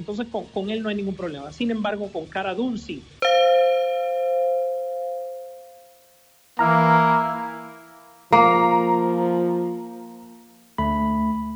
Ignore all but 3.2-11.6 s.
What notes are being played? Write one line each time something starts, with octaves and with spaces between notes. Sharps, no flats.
C5 F5
E3 A#3 E4 A#5 F6
F3 A#3 A#5
D2 A3 B5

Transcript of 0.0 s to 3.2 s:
Entonces con, él no hay ningún problema. Sin embargo, con Cara Dune sí.